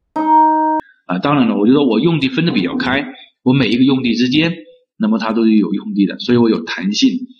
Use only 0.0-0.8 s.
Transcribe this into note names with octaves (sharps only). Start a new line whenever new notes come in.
D#4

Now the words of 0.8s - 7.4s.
啊。当然了，我就说我用地分的比较开，我每一个用地之间，那么它都是有用地的，所以我有弹性。